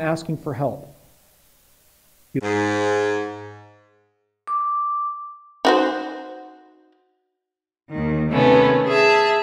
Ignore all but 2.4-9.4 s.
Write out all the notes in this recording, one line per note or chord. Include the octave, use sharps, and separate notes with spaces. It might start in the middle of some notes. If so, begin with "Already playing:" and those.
G#2
D6
D#4 F#4 C5
D#2 D#3
C3 D#3 A3 B3 C#4
G#4 E5 A5